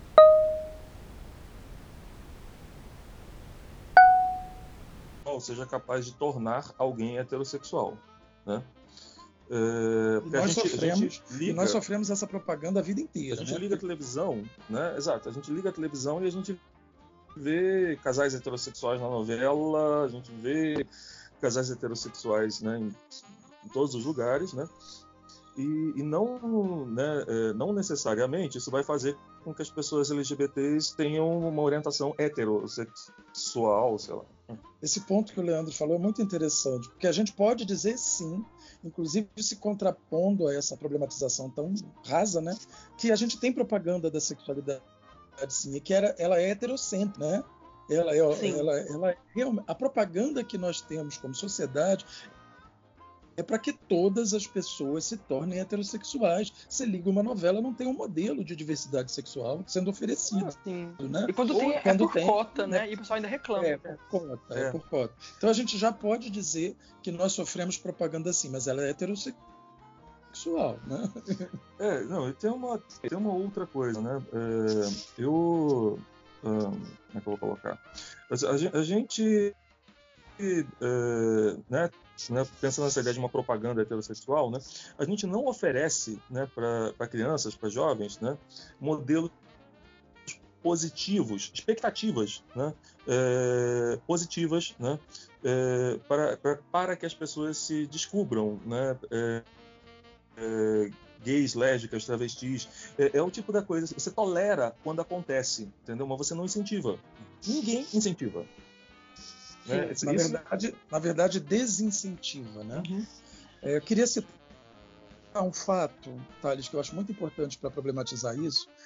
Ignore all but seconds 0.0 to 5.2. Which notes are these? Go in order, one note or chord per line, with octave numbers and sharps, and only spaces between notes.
D#5
F#5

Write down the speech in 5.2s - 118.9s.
seja capaz de tornar alguém heterossexual. Né? É, nós, gente, sofremos, liga, nós sofremos essa propaganda a vida inteira. A gente né? liga a televisão, né? Exato, a gente liga a televisão e a gente vê casais heterossexuais na novela, a gente vê casais heterossexuais né, em, em todos os lugares, né? E, e, não, né, é, não necessariamente isso vai fazer com que as pessoas LGBTs tenham uma orientação heterossexual, sei lá. Esse ponto que o Leandro falou é muito interessante, porque a gente pode dizer sim, inclusive se contrapondo a essa problematização tão rasa, né, que a gente tem propaganda da sexualidade sim, e que era, ela é heterocêntrica, né? Ela, ela, ela, ela, a propaganda que nós temos como sociedade é para que todas as pessoas se tornem heterossexuais. Você liga uma novela, não tem um modelo de diversidade sexual sendo oferecido. Sim. Né? E quando tem, é quando é por tem, cota, né? né? E o pessoal ainda reclama. É por cota, é. é por cota. Então a gente já pode dizer que nós sofremos propaganda assim, mas ela é heterossexual, né? É, não, e tem uma, tem uma outra coisa, né? É, eu. como é que eu vou colocar? A, a gente. É, né, né, pensando nessa ideia de uma propaganda heterossexual, né, a gente não oferece né, para crianças, para jovens, né, modelos positivos, expectativas né, é, positivas né, é, para, para, para, que as pessoas se descubram né, é gays, lésbicas, travestis. É, é, o tipo da coisa que você tolera quando acontece, entendeu? Mas você não incentiva. Ninguém incentiva. Né? na, verdade, na verdade, desincentiva. Né? Uhum. É, eu queria citar um fato, Thales, que eu acho muito importante para problematizar isso,